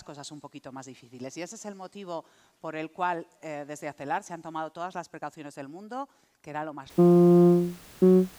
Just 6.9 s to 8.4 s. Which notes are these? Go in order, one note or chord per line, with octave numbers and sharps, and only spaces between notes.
F3
F#3